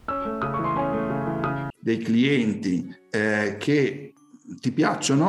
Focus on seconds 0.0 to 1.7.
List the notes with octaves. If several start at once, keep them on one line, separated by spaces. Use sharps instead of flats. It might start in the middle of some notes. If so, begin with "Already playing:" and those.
C#4 E6
A3
C#3 D#6
C#6
E3
C6
C#4 G#5
A3
C#3
E3
C#3 D#6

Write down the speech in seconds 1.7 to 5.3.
dei clienti eh, che ti piacciono